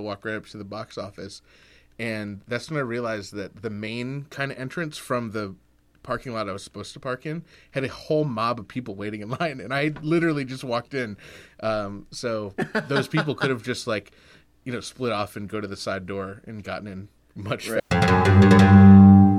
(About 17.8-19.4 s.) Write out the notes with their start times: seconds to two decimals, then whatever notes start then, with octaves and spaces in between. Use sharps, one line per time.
17.91 F2
18.02 F2
18.08 F#2
18.25 G2
18.42 G2
18.51 F#2
18.59 G2